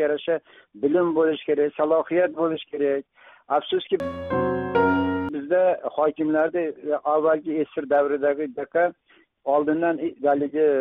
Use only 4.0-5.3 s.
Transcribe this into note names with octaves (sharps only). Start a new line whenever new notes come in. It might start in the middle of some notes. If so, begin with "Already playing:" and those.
Already playing: F2 C#5
C3 F#3 C5
F#2 A#4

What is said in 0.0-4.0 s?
yarasha bilim bo'lishi kerak salohiyat bo'lishi kerak. Afsuski